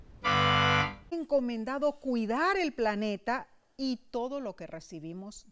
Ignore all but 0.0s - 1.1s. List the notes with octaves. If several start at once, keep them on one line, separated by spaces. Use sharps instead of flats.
G2 D3 B3 F5 B5 D6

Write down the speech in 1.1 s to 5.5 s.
encomendado cuidar el planeta y todo lo que recibimos